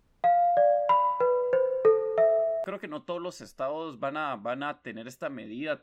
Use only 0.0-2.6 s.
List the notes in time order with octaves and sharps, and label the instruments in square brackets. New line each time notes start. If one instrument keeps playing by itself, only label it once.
[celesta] F5
D5
B5
B4
C5
A4
E5